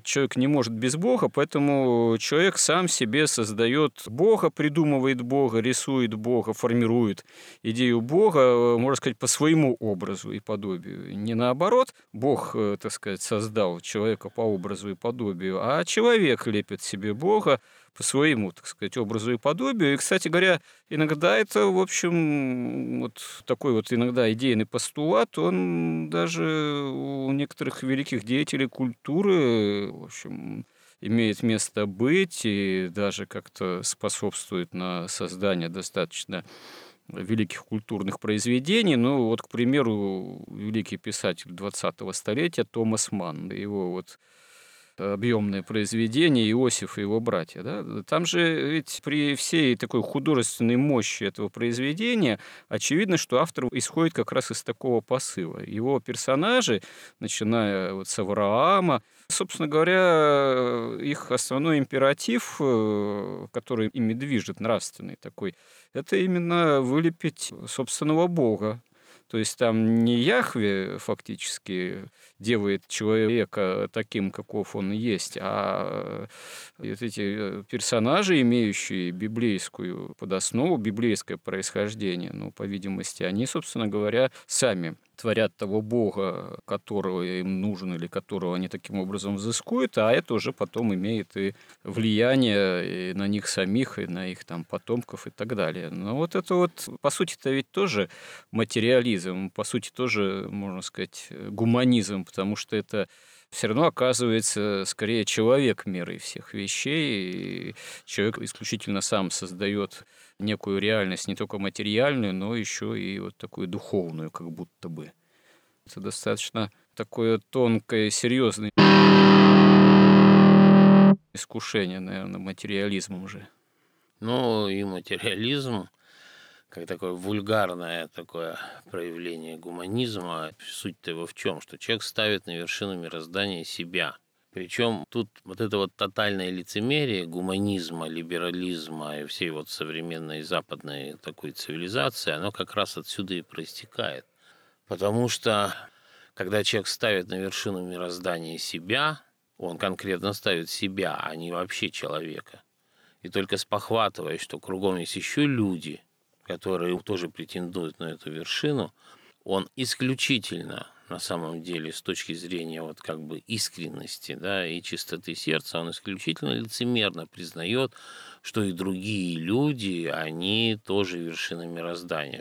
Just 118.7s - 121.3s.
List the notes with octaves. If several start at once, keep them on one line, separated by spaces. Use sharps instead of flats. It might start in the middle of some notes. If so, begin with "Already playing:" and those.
D#3 G3